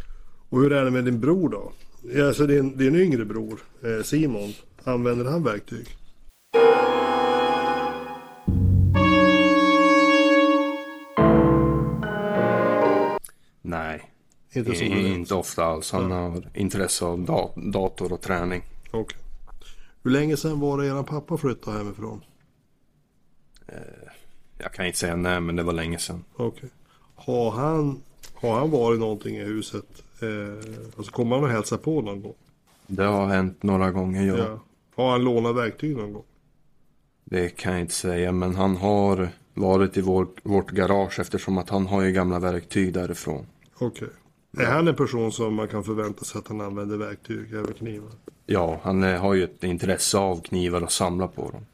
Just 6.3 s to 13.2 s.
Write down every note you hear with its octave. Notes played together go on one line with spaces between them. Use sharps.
D2 E3 B3 C4 G4 A#4 C#5 G#5
F#1 C2 F#2
F#3 D4 D#4 C#5
C2 D3 E3 A3 C6
F#3 G#3 A3 F#6
A#2 F#3 D4 C5
G4 A#4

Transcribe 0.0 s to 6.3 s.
Och hur är det med din bror då? Alltså din, din yngre bror eh, Simon, använder han verktyg?